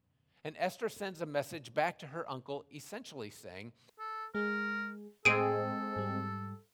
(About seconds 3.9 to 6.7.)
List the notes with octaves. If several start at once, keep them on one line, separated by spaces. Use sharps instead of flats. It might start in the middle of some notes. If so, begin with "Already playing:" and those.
A4
G#3 G#4 A#4
A2 G#3 C4 G#4 A4 D7 D#7
G#2 G3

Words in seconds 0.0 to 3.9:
And Esther sends a message back to her uncle, essentially saying,